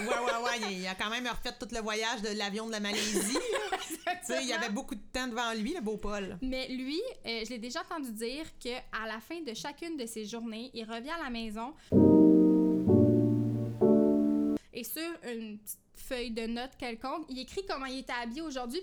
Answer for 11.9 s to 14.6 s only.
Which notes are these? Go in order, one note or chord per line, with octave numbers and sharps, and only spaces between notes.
C3 F#3 A#3 D#4
A#2 A3 D4 F#4
D3 A3 D4 F#4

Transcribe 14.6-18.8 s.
et sur une petite feuille de notes quelconque, il écrit comment il était habillé aujourd'hui